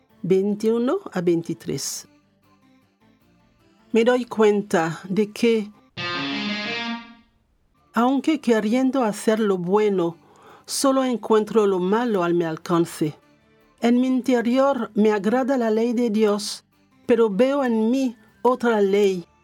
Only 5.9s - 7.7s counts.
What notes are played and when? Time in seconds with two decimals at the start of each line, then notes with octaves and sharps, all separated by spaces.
5.98 F3
6.15 C#3
6.32 G#3
6.49 G#3
6.67 A#3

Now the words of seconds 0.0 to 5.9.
21 a 23. Me doy cuenta de que,